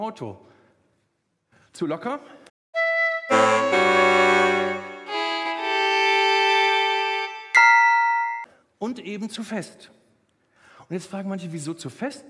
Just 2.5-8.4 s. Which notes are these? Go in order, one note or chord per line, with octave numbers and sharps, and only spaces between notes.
E5
A2 C4 C#5
G2 G3 F#4
E4 G#4
G4 A4
A#5 F6 B6 C7